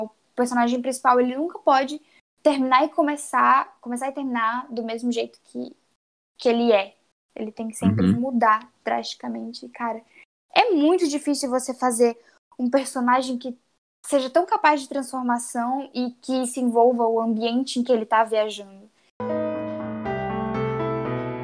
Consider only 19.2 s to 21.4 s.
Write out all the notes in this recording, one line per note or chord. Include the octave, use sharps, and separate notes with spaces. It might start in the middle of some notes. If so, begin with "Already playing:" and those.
Already playing: A2 B4
D#4
A2
A2
C2 G4
A3
C3 A4
E4
B2